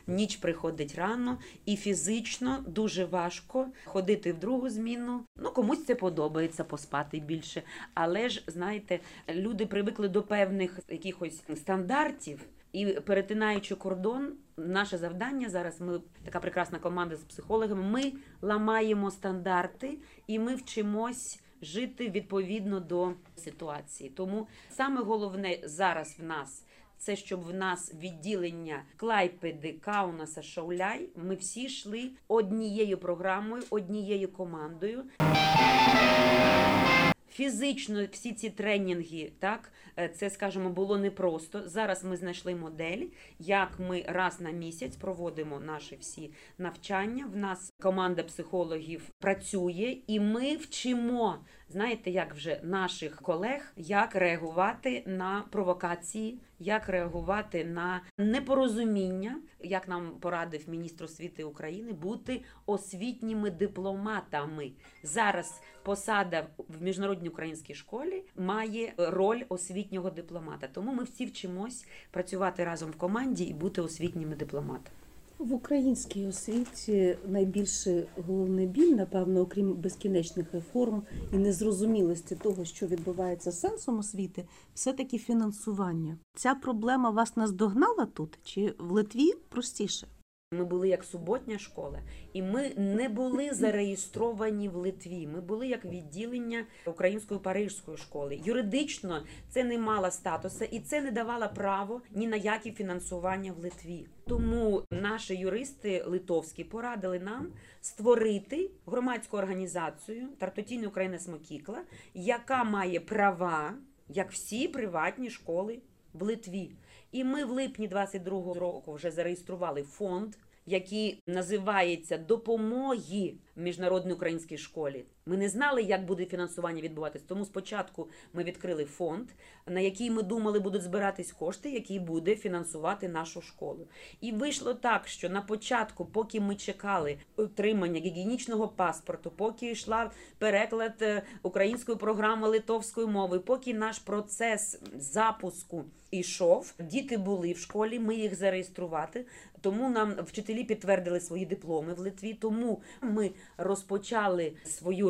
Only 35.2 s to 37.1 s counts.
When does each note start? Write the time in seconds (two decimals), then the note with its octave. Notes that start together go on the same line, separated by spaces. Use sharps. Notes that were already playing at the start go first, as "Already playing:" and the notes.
Already playing: G2 D#3
35.35 G5
35.56 E2 B2 A3 C4 A5
35.67 G5
35.78 A5
35.88 G5
35.95 E5
35.99 B2 F#3 C4 D#5
36.43 G2 F#3 C4
36.85 F#2 E3 B3 C5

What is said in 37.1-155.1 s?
Фізично всі ці тренінги, так е, це скажімо, було непросто. Зараз ми знайшли модель, як ми раз на місяць проводимо наші всі навчання. В нас команда психологів працює, і ми вчимо, знаєте, як вже наших колег, як реагувати на провокації, як реагувати на непорозуміння, як нам порадив міністр освіти України, бути освітніми дипломатами. Зараз посада в міжнародній українській школі має роль освітнього дипломата. Тому ми всі вчимось працювати разом в команді і бути освітніми дипломатами. В українській освіті найбільше головний біль, напевно, окрім безкінечних реформ і незрозумілості того, що відбувається з сенсом освіти, все-таки фінансування. Ця проблема вас наздогнала тут чи в Литві простіше? Ми були як суботня школа, і ми не були зареєстровані в Литві. Ми були як відділення української парижської школи. Юридично це не мало статусу і це не давало право ні на які фінансування в Литві. Тому наші юристи литовські порадили нам створити громадську організацію Тартотійна Україна Смокікла, яка має права, як всі приватні школи в Литві. І ми в липні 22-го року вже зареєстрували фонд, який називаються Допомоги міжнародній українській школі. Ми не знали, як буде фінансування відбуватись. Тому спочатку ми відкрили фонд, на який ми думали, будуть збиратись кошти, який буде фінансувати нашу школу. І вийшло так, що на початку, поки ми чекали отримання гігієнічного паспорту, поки йшла переклад е, української програми литовської мови, поки наш процес запуску йшов, діти були в школі, ми їх зареєструвати. Тому нам вчителі підтвердили свої дипломи в Литві. Тому ми розпочали свою